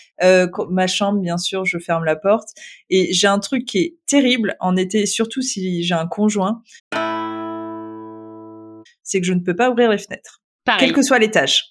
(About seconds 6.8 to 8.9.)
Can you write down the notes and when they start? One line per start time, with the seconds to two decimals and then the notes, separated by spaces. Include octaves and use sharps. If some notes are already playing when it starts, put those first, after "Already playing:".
6.92 A2 E4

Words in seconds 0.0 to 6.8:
Euh, ma chambre, bien sûr, je ferme la porte. Et j'ai un truc qui est terrible en été, surtout si j'ai un conjoint,